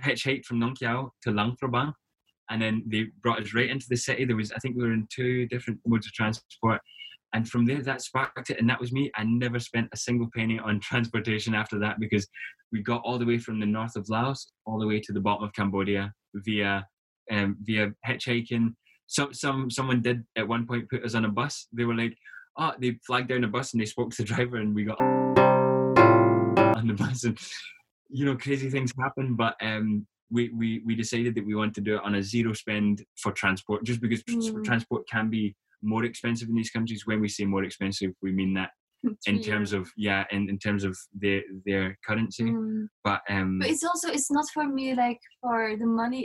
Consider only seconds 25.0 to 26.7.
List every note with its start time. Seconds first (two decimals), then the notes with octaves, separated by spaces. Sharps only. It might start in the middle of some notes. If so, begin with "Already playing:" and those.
Already playing: C3 G3 D4
25.36 C3 G3
25.96 A2 G3 F4
26.57 A2 G3